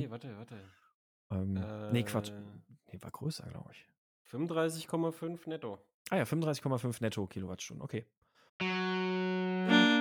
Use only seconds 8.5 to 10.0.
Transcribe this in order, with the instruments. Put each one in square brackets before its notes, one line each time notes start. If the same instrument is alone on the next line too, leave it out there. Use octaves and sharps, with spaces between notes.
[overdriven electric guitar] F#3
[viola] A#3 D4